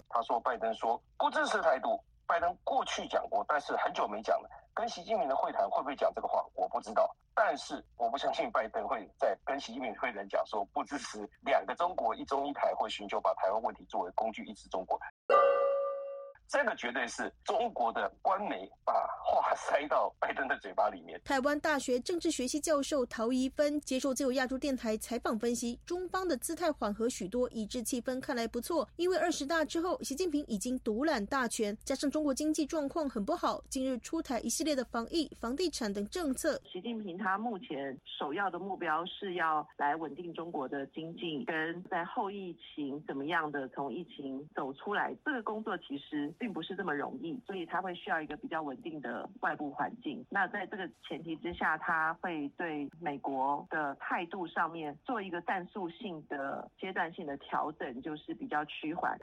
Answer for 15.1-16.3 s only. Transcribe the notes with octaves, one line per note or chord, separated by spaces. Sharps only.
B4 C#5 F5 D6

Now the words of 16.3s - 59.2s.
这个绝对是中国的官媒把话塞到拜登的嘴巴里面。台湾大学政治学系教授陶怡芬接受自由亚洲电台采访分析，中方的姿态缓和许多，以致气氛看来不错。因为二十大之后，习近平已经独揽大权，加上中国经济状况很不好，近日出台一系列的防疫、房地产等政策。习近平他目前首要的目标是要来稳定中国的经济，跟在后疫情怎么样的从疫情走出来，这个工作其实并不是这么容易，所以他会需要一个比较稳定的外部环境。那在这个前提之下，他会对美国的态度上面做一个战术性的阶段性的调整，就是比较趋缓。